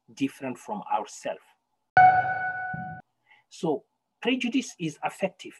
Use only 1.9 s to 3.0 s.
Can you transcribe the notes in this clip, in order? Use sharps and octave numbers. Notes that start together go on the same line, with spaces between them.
F#5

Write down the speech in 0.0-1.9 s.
different from ourselves.